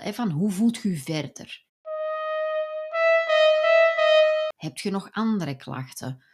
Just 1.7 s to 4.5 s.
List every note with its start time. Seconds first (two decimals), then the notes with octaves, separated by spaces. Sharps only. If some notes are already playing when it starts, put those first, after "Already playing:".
1.88 D#5
2.93 E5
3.28 D#5
3.63 E5
3.98 D#5